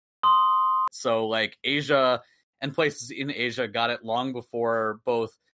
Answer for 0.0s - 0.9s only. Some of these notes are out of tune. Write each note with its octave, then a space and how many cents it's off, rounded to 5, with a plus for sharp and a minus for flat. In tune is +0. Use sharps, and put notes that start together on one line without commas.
C6 +0 D#6 +0